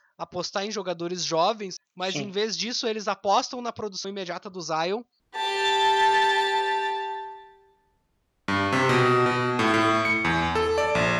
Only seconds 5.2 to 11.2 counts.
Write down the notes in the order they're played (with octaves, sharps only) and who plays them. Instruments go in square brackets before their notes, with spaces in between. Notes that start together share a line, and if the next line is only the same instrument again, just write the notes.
[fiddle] G4 A5
[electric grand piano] G2
C3
B2
B2
A2
A2
C#7
E2
A4
D5
A#1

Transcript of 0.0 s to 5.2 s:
apostar em jogadores jovens, mas Sim. em vez disso eles apostam na produção imediata do Zion